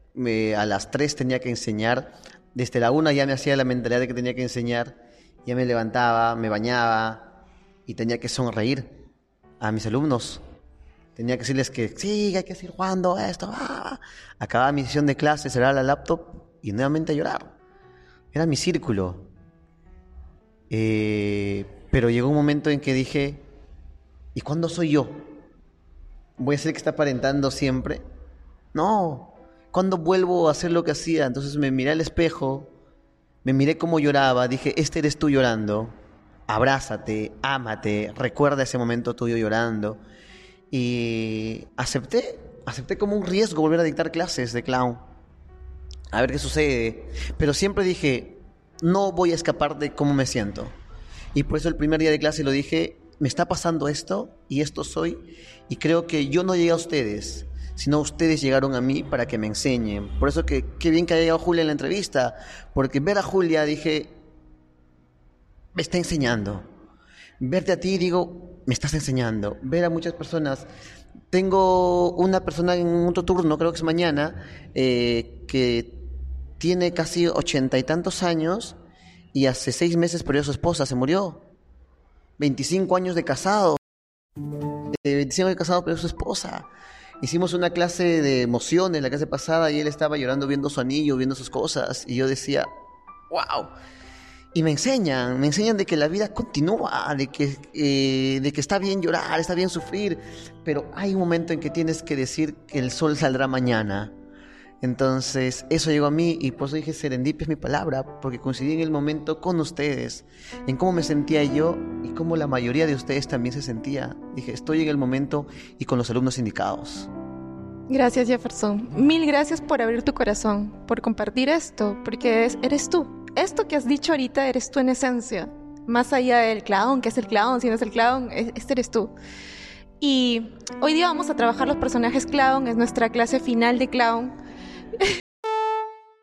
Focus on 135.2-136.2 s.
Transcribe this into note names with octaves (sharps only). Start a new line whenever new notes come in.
A4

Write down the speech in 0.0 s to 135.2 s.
a las 3 tenía que enseñar, desde la 1 ya me hacía la mentalidad de que tenía que enseñar, ya me levantaba, me bañaba y tenía que sonreír a mis alumnos. Tenía que decirles que sí, hay que seguir jugando esto. Ah. Acababa mi sesión de clase, cerraba la laptop y nuevamente a llorar. Era mi círculo. Eh, pero llegó un momento en que dije, ¿y cuándo soy yo? ¿Voy a ser que está aparentando siempre? No, cuando vuelvo a hacer lo que hacía? Entonces me miré al espejo, me miré cómo lloraba, dije, este eres tú llorando, abrázate, ámate, recuerda ese momento tuyo llorando. Y acepté, acepté como un riesgo volver a dictar clases de clown. A ver qué sucede. Pero siempre dije, no voy a escapar de cómo me siento. Y por eso el primer día de clase lo dije, me está pasando esto y esto soy. Y creo que yo no llegué a ustedes sino ustedes llegaron a mí para que me enseñen. Por eso que qué bien que haya llegado Julia en la entrevista, porque ver a Julia dije, me está enseñando. Verte a ti digo, me estás enseñando. Ver a muchas personas. Tengo una persona en otro turno, creo que es mañana, eh, que tiene casi ochenta y tantos años y hace seis meses perdió a su esposa, se murió. 25 años de casado. De 25 años de casado perdió su esposa. Hicimos una clase de emociones la clase pasada y él estaba llorando viendo su anillo, viendo sus cosas y yo decía, wow. Y me enseñan, me enseñan de que la vida continúa, de que, eh, de que está bien llorar, está bien sufrir, pero hay un momento en que tienes que decir que el sol saldrá mañana. Entonces, eso llegó a mí y por eso dije serendipia es mi palabra, porque coincidí en el momento con ustedes, en cómo me sentía yo y cómo la mayoría de ustedes también se sentía. Dije, estoy en el momento y con los alumnos indicados. Gracias Jefferson. Mil gracias por abrir tu corazón, por compartir esto, porque eres tú. Esto que has dicho ahorita eres tú en esencia. Más allá del clown, que es el clown, si no es el clown, este eres tú. Y hoy día vamos a trabajar los personajes clown, es nuestra clase final de clown